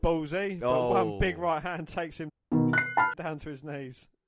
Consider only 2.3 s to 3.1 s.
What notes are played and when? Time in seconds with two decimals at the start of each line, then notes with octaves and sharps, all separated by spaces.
2.52 B2 D#3
2.73 F#6 C7
2.97 A5 B5 F6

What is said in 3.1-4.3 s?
down to his knees.